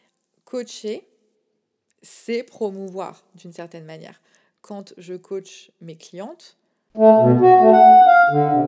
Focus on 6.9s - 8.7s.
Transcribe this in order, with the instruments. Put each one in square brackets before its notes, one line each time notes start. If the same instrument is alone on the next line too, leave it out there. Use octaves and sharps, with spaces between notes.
[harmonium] A3
B2
F#4
A3
F#5
F5
D3
C3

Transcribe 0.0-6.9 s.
coacher, c'est promouvoir d'une certaine manière. Quand je coach mes clientes,